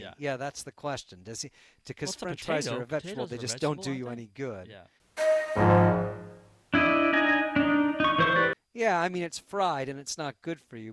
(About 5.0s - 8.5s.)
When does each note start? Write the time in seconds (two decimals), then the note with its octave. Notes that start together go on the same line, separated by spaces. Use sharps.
5.18 D#5
5.56 G#1 G#2 F3
6.74 D4 E4 D5 D#5
7.13 D4 D#4 D#5 G#5
7.56 D4 D#4
8.00 D#4 C#6
8.18 E3 C5 C#6
8.36 G4 B4 D5